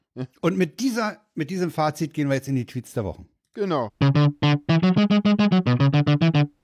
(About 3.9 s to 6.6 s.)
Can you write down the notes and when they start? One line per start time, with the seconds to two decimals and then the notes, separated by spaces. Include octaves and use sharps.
4.02 C#3
4.15 D3
4.43 D3
4.69 E3
4.83 F#3
4.97 G#3
5.11 G#3
5.26 G#3
5.39 G#3
5.52 F#3
5.67 B2
5.80 C#3
5.94 D3
6.07 D3
6.22 E3
6.35 D3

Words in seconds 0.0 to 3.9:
Und mit dieser, mit diesem Fazit gehen wir jetzt in die Tweets der Wochen. genau.